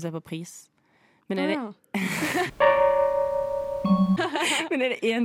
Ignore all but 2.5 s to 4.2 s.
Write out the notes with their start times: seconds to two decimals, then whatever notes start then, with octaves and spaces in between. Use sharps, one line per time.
2.60 C#5 D5 A#5
3.84 F#3 G3 C#6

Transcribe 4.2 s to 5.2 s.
men er det én